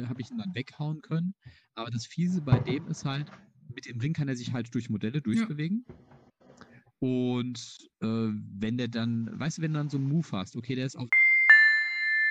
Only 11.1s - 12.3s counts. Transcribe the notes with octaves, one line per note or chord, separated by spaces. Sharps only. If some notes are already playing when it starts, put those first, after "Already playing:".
C7
A6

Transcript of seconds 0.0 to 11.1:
habe ich ihn dann weghauen können. Aber das Fiese bei dem ist halt, mit dem Ring kann er sich halt durch Modelle durchbewegen. Und äh, wenn der dann, weißt du, wenn du dann so einen Move hast, okay, der ist auf,